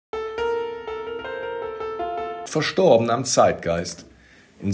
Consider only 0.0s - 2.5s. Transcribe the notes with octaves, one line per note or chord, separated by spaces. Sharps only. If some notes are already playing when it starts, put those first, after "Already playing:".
A4
A#4
A4
A#4
A#4
C5
A#4
A4
A4
F4
A4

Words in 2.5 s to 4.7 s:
verstorben am Zeitgeist. In